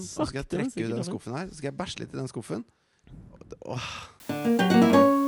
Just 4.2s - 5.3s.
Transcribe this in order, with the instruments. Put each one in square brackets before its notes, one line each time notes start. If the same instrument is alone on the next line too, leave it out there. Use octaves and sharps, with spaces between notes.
[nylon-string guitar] D3
A#3
F#3 G4 G5
A#3 F#4 F#5
E4 E5
G2 C#4 C#5